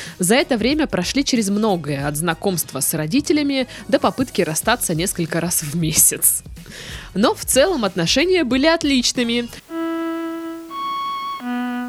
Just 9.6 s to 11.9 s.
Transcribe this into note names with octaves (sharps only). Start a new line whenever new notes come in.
E4
C#6
B3